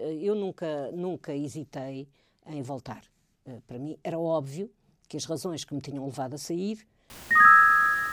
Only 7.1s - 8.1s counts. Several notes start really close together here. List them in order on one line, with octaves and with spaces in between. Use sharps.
A#6 D#6 G#6 E6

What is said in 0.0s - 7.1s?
eu nunca, nunca hesitei em voltar. Uh, para mim era óbvio que as razões que me tinham levado a sair